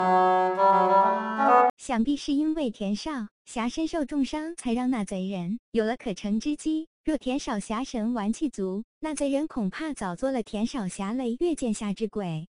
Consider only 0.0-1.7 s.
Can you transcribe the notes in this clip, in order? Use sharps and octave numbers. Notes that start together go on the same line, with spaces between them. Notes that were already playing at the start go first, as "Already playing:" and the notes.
Already playing: F#3
G3
F#3
G3
A3
C#4
B3